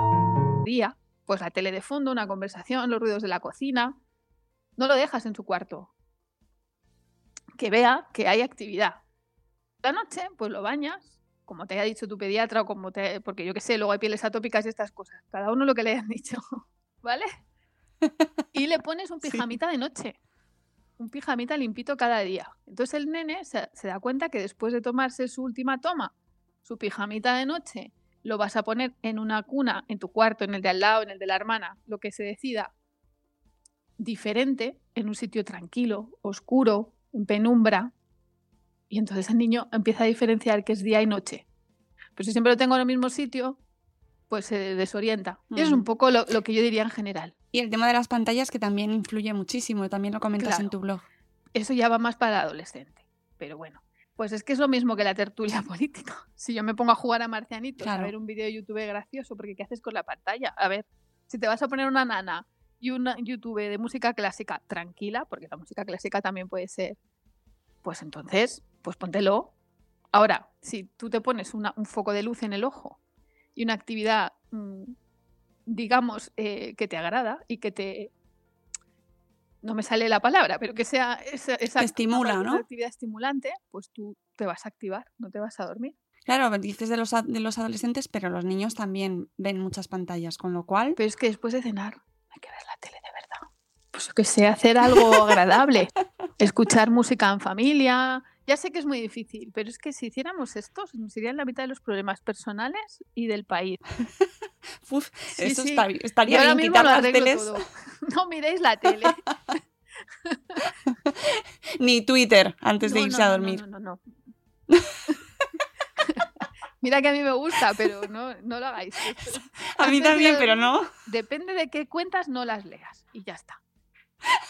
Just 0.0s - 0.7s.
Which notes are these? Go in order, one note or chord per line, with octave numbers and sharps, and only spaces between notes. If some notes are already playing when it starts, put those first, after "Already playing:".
Already playing: A2 A#5
F3
C#3